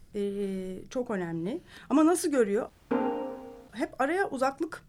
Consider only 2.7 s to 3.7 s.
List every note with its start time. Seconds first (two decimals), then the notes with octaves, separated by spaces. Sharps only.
2.91 A#3 C4 D4 G#4 A#4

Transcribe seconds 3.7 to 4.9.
Hep araya uzaklık